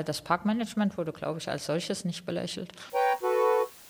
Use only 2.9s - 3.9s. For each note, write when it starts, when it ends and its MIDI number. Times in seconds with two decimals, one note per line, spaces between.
2.94 3.13 71
2.94 3.13 73
2.94 3.13 79
2.94 3.13 82
3.23 3.62 66
3.23 3.62 69
3.23 3.62 71